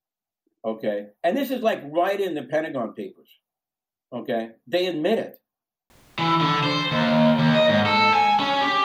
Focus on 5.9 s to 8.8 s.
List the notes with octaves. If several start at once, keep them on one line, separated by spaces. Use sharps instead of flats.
E3
D3
C5
D#2
D#2
D#5
G#2
A4
G#5
C#4
G4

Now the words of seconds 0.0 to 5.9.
Okay. And this is like right in the Pentagon Papers. Okay. They admit it.